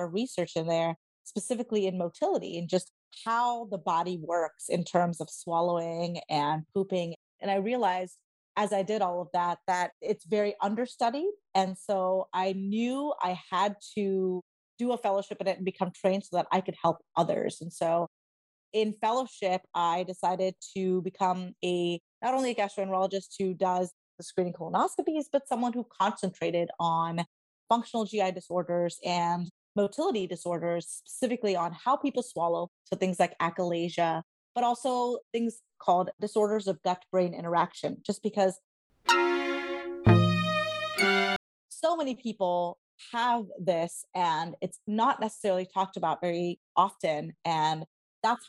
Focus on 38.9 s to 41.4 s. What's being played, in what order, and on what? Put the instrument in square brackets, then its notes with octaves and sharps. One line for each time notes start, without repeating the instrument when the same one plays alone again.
[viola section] C#4 F4 [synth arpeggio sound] A#5 E6 F6
[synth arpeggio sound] A2 F3 [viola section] D#5
[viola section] G3 F5 F#5 [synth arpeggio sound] C#7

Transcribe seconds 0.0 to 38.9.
of research in there specifically in motility and just how the body works in terms of swallowing and pooping. And I realized as I did all of that, that it's very understudied. And so I knew I had to do a fellowship in it and become trained so that I could help others. And so in fellowship, I decided to become a not only a gastroenterologist who does the screening colonoscopies, but someone who concentrated on functional GI disorders and motility disorders, specifically on how people swallow. So things like achalasia, but also things called disorders of gut brain interaction, just because